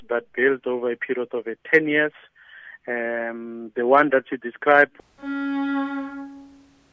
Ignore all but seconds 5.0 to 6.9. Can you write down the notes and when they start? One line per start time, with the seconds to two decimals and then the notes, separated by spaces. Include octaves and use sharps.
5.21 C#4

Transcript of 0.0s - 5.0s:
but built over a period of uh, 10 years? Um, the one that you described